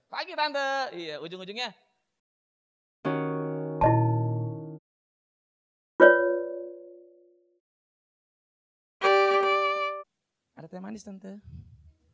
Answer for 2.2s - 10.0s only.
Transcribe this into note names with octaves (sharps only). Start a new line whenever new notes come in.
D#3 C#4 F#4
A#2 E4 D#5 A5
F4 B4 C#5 D5
G4 D5
D5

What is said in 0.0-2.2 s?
Pagi tante, iya ujung-ujungnya